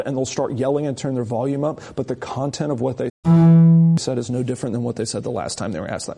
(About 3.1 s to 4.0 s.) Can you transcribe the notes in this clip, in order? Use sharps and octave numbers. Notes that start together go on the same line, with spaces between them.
E3